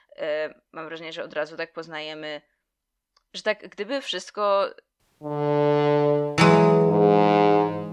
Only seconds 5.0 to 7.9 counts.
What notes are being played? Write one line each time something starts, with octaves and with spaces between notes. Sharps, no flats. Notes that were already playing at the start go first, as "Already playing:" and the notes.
D3
E3 F#3 G#3
G#2